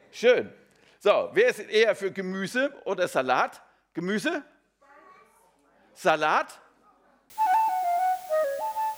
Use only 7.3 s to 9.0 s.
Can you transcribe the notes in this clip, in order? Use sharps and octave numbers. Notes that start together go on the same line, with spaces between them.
A5
F#5
A5
F#5
F5
F#5
D#5
C#5
A5
A5